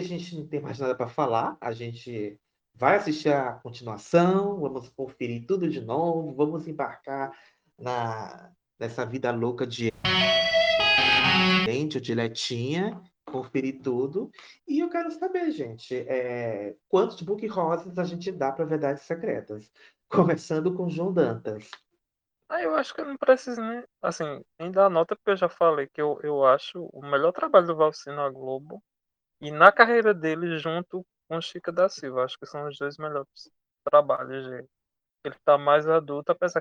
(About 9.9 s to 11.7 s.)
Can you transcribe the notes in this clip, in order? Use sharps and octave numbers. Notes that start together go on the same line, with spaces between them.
F#3
E5
G#4
C4 G#4
F#3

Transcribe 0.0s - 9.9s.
a gente não tem mais nada para falar. A gente vai assistir a continuação, vamos conferir tudo de novo, vamos embarcar na, nessa vida louca de